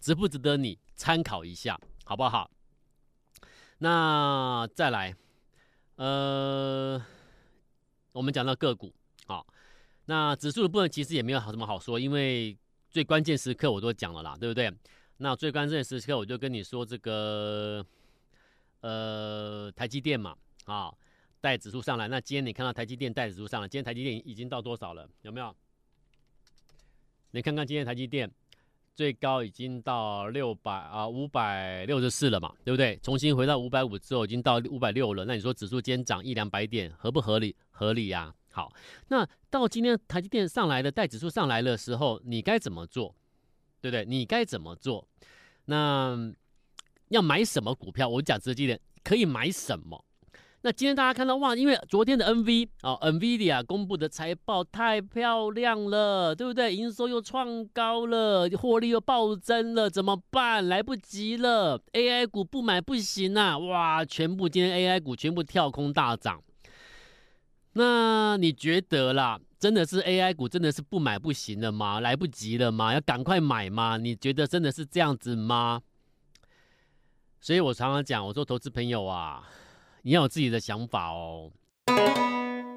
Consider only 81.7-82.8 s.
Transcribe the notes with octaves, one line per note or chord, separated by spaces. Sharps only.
B3
G#3
C#4
B3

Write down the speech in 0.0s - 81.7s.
值不值得你参考一下，好不好？那再来，呃，我们讲到个股，好，那指数的部分其实也没有什么好说，因为最关键时刻我都讲了啦，对不对？那最关键时刻我就跟你说这个，呃，台积电嘛，啊，带指数上来。那今天你看到台积电带指数上来，今天台积电已经到多少了？有没有？你看看今天台积电。最高已经到六百啊，五百六十四了嘛，对不对？重新回到五百五之后，已经到五百六了。那你说指数今天涨一两百点，合不合理？合理呀、啊。好，那到今天台积电上来的带指数上来的时候，你该怎么做？对不对？你该怎么做？那要买什么股票？我讲直接点，可以买什么？那今天大家看到哇，因为昨天的 NV 啊，NVIDIA 公布的财报太漂亮了，对不对？营收又创高了，获利又暴增了，怎么办？来不及了，AI 股不买不行啊！哇，全部今天 AI 股全部跳空大涨。那你觉得啦，真的是 AI 股真的是不买不行了吗？来不及了吗？要赶快买吗？你觉得真的是这样子吗？所以我常常讲，我说投资朋友啊。你要有自己的想法哦，